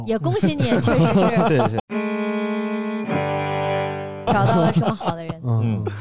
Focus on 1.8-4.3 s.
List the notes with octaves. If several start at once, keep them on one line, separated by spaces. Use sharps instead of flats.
G#3 A3
G2 D3 G3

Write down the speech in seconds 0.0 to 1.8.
也恭喜你，确实是。